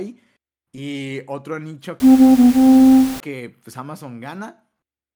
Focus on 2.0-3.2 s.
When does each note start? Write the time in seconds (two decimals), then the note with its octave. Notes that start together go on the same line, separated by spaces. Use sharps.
2.02 C4
2.18 C4
2.37 B3
2.53 C4